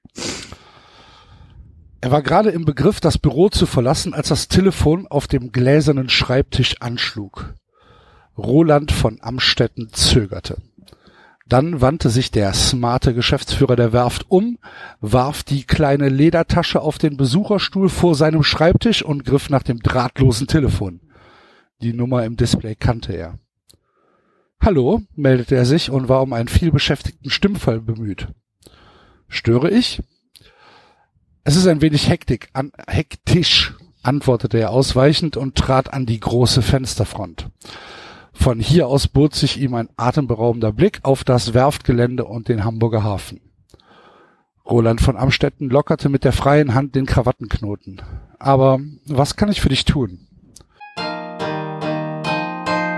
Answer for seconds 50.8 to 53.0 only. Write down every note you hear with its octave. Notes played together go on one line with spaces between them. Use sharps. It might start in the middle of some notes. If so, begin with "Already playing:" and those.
Already playing: G#5
F3 A#3 D#4 F5
D#3 G3 A#3 D#4
D#3 G3 A#3 D#4
F3 C4 D#4 D#5
F3 C4 D#4 C5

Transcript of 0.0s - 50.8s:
Er war gerade im Begriff, das Büro zu verlassen, als das Telefon auf dem gläsernen Schreibtisch anschlug. Roland von Amstetten zögerte. Dann wandte sich der smarte Geschäftsführer der Werft um, warf die kleine Ledertasche auf den Besucherstuhl vor seinem Schreibtisch und griff nach dem drahtlosen Telefon. Die Nummer im Display kannte er. Hallo, meldete er sich und war um einen vielbeschäftigten Stimmfall bemüht. Störe ich? Es ist ein wenig Hektik, an, hektisch, antwortete er ausweichend und trat an die große Fensterfront. Von hier aus bot sich ihm ein atemberaubender Blick auf das Werftgelände und den Hamburger Hafen. Roland von Amstetten lockerte mit der freien Hand den Krawattenknoten. Aber was kann ich für dich tun?